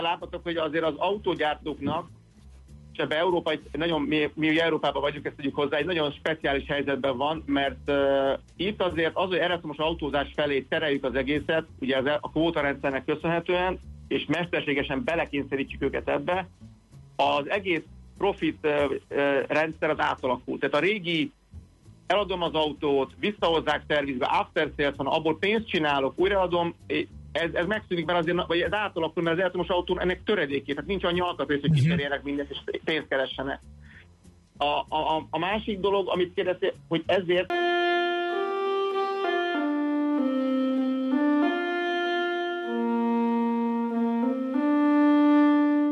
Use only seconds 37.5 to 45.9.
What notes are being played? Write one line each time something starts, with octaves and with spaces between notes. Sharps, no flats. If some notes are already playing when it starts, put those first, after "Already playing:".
Already playing: F4
G4
G4
F4
D4
C4
C4
D4
F4
A#3
A#3
C4
D4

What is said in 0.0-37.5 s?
látnotok, hogy azért az autógyártóknak és ebben Európa, nagyon, mi, mi ugye Európában vagyunk, ezt tudjuk hozzá, egy nagyon speciális helyzetben van, mert uh, itt azért az, hogy elektromos autózás felé tereljük az egészet, ugye az, a kvótarendszernek köszönhetően, és mesterségesen belekényszerítjük őket ebbe, az egész profit uh, uh, rendszer az átalakult. Tehát a régi eladom az autót, visszahozzák szervizbe, after sales van, abból pénzt csinálok, újraadom, ez, ez megszűnik, mert azért, vagy ez átalakul, mert az elektromos autón ennek töredéké, tehát nincs annyi alkatrész, hogy uh-huh. kicserélnek mindent, és pénzt keressenek. A, a, a másik dolog, amit kérdezte, hogy ezért